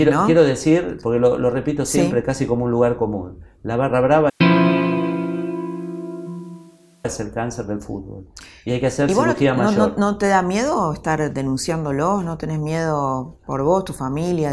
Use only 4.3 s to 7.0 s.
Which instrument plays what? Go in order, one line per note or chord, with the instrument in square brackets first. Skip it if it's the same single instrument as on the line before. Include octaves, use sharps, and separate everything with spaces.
[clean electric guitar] F3 C#4 E4 B4 C5